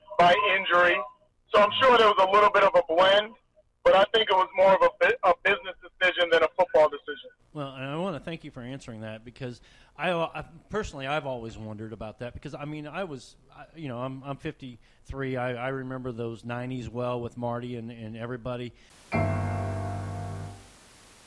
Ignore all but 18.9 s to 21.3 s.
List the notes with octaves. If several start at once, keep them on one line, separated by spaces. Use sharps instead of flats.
G1 D#2 E5 C7 D7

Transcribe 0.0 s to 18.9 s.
by injury. So I'm sure there was a little bit of a blend, but I think it was more of a, a business decision than a football decision. Well, and I want to thank you for answering that because I, I personally I've always wondered about that because I mean I was I, you know I'm I'm 53 I, I remember those 90s well with Marty and, and everybody